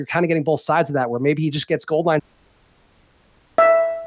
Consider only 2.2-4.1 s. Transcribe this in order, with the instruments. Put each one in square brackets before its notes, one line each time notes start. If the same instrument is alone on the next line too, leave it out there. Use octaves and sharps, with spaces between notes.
[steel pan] E5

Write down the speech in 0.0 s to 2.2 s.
You're kind of getting both sides of that, where maybe he just gets goal line